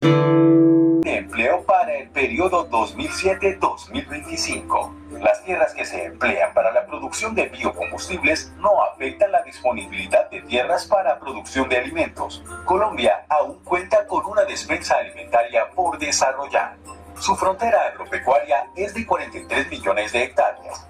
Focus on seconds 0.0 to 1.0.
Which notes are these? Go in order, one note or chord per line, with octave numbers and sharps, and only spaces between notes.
D3 E3 E4 D5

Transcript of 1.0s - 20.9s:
de empleo para el periodo 2007-2025. Las tierras que se emplean para la producción de biocombustibles no afectan la disponibilidad de tierras para producción de alimentos. Colombia aún cuenta con una despensa alimentaria por desarrollar. Su frontera agropecuaria es de 43 millones de hectáreas,